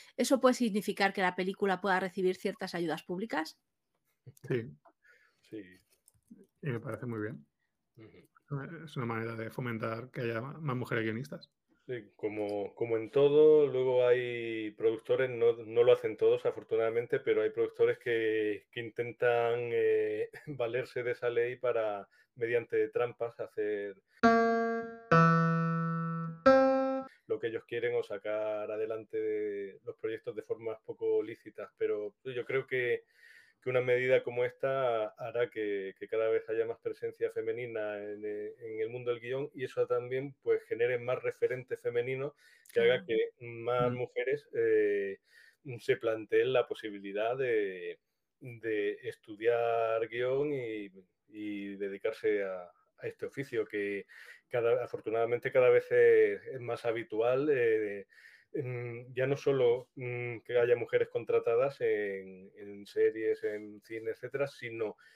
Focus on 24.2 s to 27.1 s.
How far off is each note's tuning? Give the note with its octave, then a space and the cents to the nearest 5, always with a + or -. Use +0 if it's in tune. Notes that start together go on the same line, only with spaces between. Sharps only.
A#3 -30
E3 +0
C4 +25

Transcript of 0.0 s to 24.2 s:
eso puede significar que la película pueda recibir ciertas ayudas públicas? Sí. Sí. Y me parece muy bien. Es una manera de fomentar que haya más mujeres guionistas. Sí, como, como en todo, luego hay productores, no, no, lo hacen todos afortunadamente, pero hay productores que, que intentan eh, valerse de esa ley para, mediante trampas, hacer